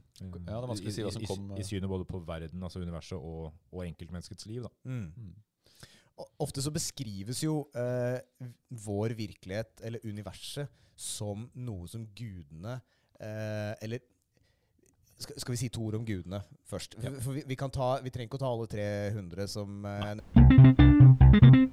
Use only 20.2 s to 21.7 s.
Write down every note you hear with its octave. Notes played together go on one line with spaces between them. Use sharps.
C2 A#3
C4
C3
C4
C2 D4
C3
C2
G#3
C3 A#3
C4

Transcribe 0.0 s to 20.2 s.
Eh, Ja, det er vanskelig å si hva som i, kom, I, I synet både på verden, altså universet, og, og enkeltmenneskets liv. da. Mm. Ofte så beskrives jo eh, vår virkelighet, eller universet, som noe som gudene eh, Eller skal, skal vi si to ord om gudene først? Ja. For, vi, vi, kan ta, vi trenger ikke å ta alle 300 som eh, jeg